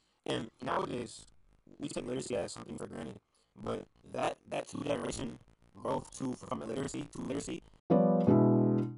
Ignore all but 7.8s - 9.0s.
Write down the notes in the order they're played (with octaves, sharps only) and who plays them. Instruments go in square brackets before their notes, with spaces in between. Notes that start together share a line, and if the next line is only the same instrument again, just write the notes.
[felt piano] F3 G3 B3 C#5 D5
B2 G#3 D4 E4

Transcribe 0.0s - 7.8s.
and nowadays we take literacy as something for granted. But that that two generation growth to from illiteracy to literacy